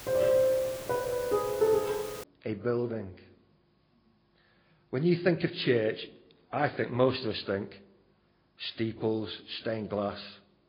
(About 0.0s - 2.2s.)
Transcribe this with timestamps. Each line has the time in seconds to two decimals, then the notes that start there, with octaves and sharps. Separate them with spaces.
0.07 C5
0.15 D5
0.23 C5
0.89 B4
1.31 G#4
1.61 A4
1.73 G#4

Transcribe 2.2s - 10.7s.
a building. When you think of church, I think most of us think steeples, stained glass.